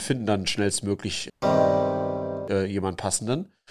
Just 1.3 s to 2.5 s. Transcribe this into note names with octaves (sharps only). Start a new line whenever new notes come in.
B1 G2 C3 D#3 G3